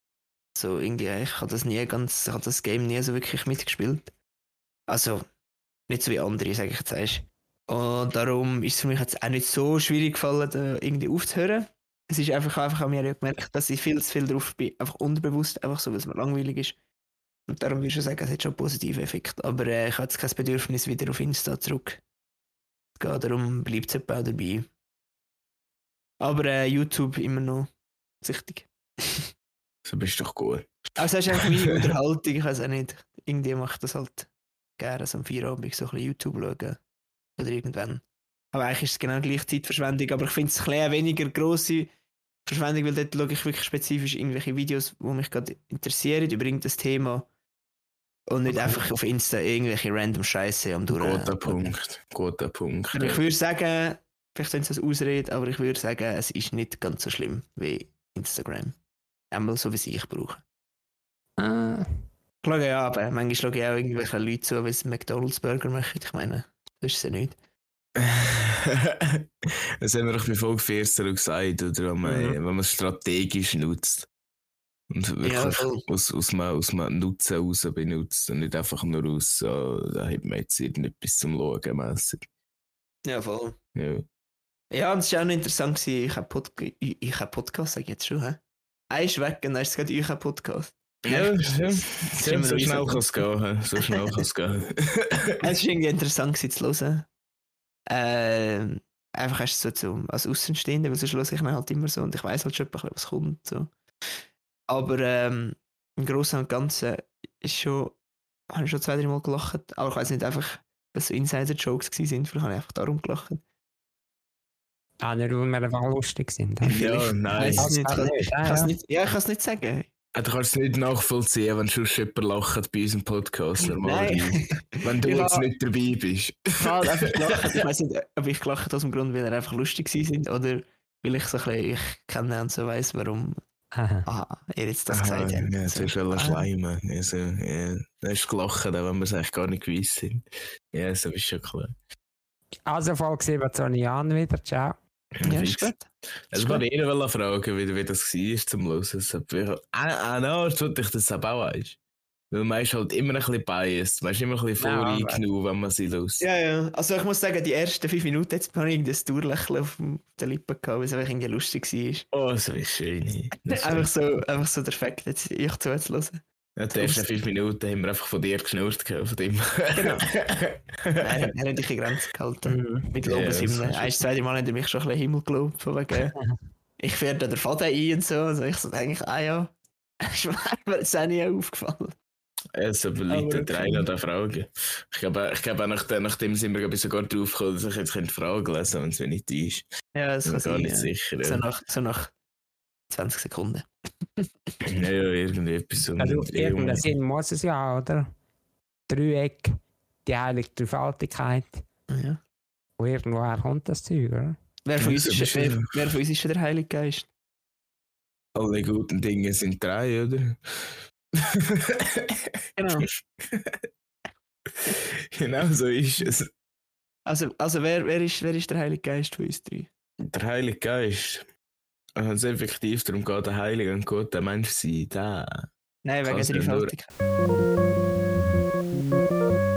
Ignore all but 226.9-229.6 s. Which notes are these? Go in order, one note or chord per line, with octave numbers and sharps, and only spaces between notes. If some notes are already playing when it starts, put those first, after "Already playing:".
G2 C#5
F3
A#4
F3
G2 C#5
F3
G2
F2
F3
F3
C#3
F3 C#5
F3 D5
A#4
G2 C#5